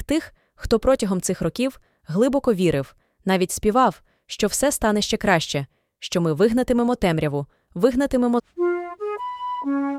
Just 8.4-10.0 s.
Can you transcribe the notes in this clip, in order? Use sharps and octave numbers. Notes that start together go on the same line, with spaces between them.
F4
G#4
B5
C#4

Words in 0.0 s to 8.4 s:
тих, хто протягом цих років глибоко вірив, навіть співав, що все стане ще краще, що ми вигнатимемо темряву, вигнатимемо